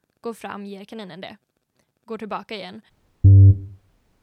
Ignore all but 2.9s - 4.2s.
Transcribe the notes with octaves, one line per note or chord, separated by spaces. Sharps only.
G2